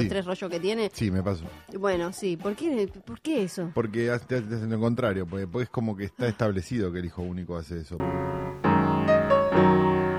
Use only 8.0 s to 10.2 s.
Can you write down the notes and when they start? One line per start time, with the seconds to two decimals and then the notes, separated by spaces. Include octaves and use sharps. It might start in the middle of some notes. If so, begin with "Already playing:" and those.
Already playing: F2 C#3 F#3
8.64 F#2 D#3 G#3
9.08 D#5
9.30 C#5
9.52 F#2 D#3 F#3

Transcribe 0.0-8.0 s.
Sí. tres rollos que tiene. Sí, me pasó. Bueno, sí, ¿por qué, ¿por qué eso? Porque hace- te hacen lo contrario, porque, porque es como que está establecido que el hijo único hace eso.